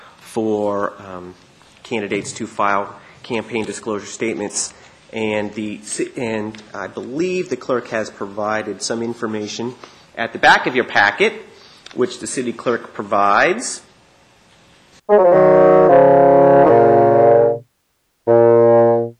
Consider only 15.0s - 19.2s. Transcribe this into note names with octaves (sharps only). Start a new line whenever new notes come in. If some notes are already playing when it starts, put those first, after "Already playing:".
G#3
F#3
F3
D#3 F#3
C#3 F3
D#3
A#2 C#3
A#2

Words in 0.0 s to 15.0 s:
for um, candidates to file campaign disclosure statements, And the, and I believe the clerk has provided some information at the back of your packet, which the city clerk provides